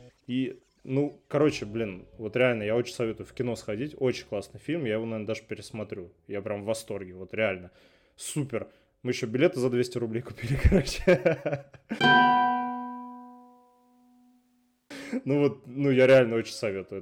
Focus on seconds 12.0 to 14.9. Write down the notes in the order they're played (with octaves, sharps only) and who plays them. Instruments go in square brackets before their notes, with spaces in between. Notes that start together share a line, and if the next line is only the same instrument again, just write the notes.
[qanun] B3 G5